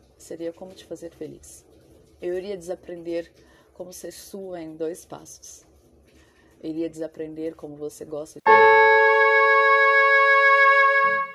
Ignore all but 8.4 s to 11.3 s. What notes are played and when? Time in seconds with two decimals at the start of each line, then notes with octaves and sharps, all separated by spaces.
8.47 A4 C#5 A5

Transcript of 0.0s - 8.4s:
seria como te fazer feliz. Eu iria desaprender como ser sua em dois passos. Iria desaprender como você gosta